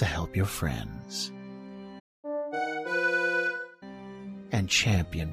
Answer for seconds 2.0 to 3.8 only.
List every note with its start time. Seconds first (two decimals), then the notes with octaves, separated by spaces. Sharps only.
2.24 D4
2.52 D#3 F#5
2.85 F3 B4